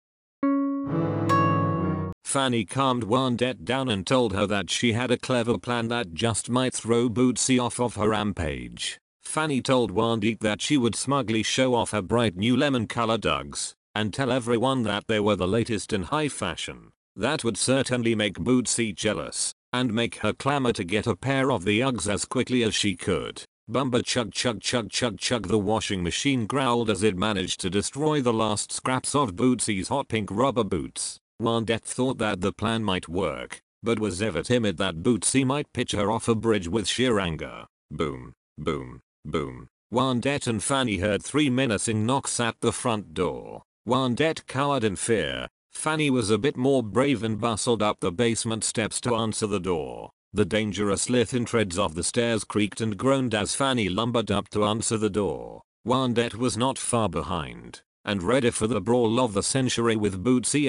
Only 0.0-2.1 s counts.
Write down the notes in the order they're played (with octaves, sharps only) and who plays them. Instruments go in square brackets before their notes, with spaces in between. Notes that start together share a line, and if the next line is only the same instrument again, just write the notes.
[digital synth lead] C#4
[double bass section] G#2 D3 E3
[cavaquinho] C#5
[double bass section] F#2 D#3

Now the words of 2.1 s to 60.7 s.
Fanny calmed Wandette down and told her that she had a clever plan that just might throw Bootsy off of her rampage. Fanny told Wandette that she would smugly show off her bright new lemon colored Uggs and tell everyone that they were the latest in high fashion. That would certainly make Bootsy jealous and make her clamor to get a pair of the Uggs as quickly as she could. Bumba chug chug chug chug chug the washing machine growled as it managed to destroy the last scraps of Bootsy's hot pink rubber boots. Wandette thought that the plan might work, but was ever timid that Bootsy might pitch her off a bridge with sheer anger. Boom, boom, boom. Wandette and Fanny heard three menacing knocks at the front door. Wandette cowered in fear. Fanny was a bit more brave and bustled up the basement steps to answer the door. The dangerous lithin treads of the stairs creaked and groaned as Fanny lumbered up to answer the door. Wandette was not far behind and ready for the brawl of the century with Bootsy